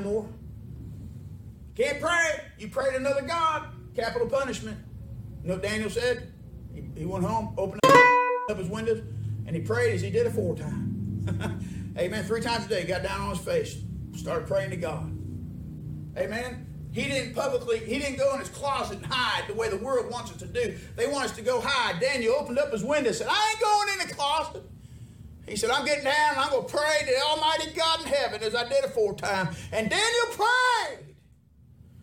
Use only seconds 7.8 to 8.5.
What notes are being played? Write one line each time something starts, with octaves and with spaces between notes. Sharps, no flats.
C5
C#5
B4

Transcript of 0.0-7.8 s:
more. Can't pray. You pray to another God. Capital punishment. You know Daniel said? He, he went home, opened